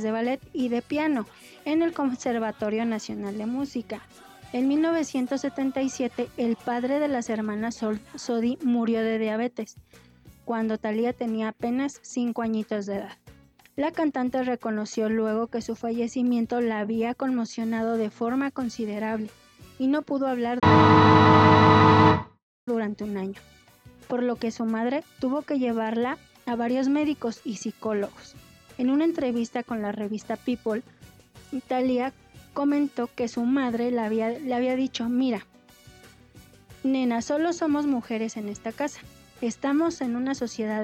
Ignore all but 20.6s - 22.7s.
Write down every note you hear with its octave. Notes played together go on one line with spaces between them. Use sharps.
F2 G#2 D#3 A3 B3 B5